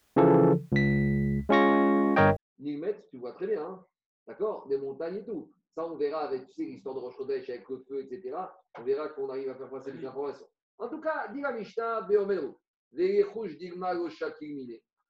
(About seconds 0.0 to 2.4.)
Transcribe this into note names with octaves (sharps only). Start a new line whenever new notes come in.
C#3 E3 F3 A4
C#2 B6
G#3 C#4 F4 C#6 A#6
G1 G2 A#4 C#5 D#5 G5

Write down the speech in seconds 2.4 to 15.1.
1000 mètres, tu vois très bien, hein. d'accord? Des montagnes et tout. Ça, on verra avec, tu sais, l'histoire de Roche-Rodèche avec le feu, etc. On verra qu'on arrive à faire passer des informations. En tout cas, dit la Mishnah, Beomelou, Ve'echouj digma lo shakil mine.